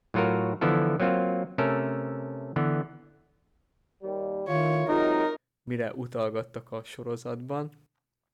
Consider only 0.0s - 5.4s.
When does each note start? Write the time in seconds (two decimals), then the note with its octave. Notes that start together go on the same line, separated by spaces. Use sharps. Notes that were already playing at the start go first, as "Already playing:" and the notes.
0.14 A2 F#3 F4 F#4 A#4
0.61 D3 E3 F3 B3 E4 A4
1.00 F#3 A#3 C4 F4
1.58 C3 A3 C#4 A4 A#4
2.56 D3 E3 B3
4.03 D#2 G3
4.48 A2 D#3 E4 F4 C#5
4.88 C3 F#3 G#3 D#4 F4 A#4